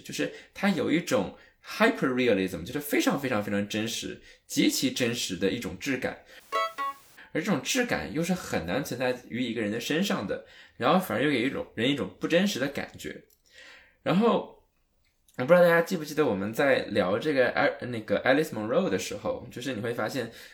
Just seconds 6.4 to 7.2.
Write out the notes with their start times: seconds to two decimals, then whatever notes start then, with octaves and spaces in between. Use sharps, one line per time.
6.52 C#5 E5
6.78 C#4